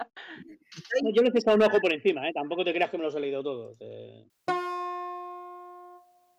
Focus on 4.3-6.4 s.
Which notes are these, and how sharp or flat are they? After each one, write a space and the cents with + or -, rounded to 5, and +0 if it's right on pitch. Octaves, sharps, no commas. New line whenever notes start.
F4 +35